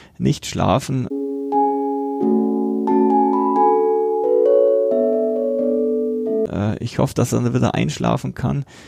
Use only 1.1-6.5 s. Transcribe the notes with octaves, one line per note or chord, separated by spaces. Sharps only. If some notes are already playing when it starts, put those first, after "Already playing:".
Already playing: C#4 G#4
C#4 G#4 G#5
A3 C#4 F#4
A3 C#4 F#4 A5
G#5
B5
D4 F#4 A4 G#5
D4 F#4 A4 B4
C#5
C#5
B3 D4 A4 E5
D5
C#5
B3 D4 A4 D5
A3 C#4 E4 A4 E5